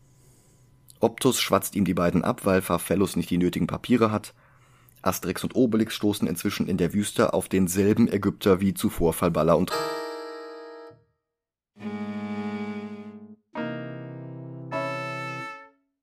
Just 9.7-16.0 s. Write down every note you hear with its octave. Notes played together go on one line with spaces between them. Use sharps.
D#4 E4 G#4 A#4 A5 D6
G#2 G#3 A3
C3 E3 A#3 D#4
C#4 A4 E5 B5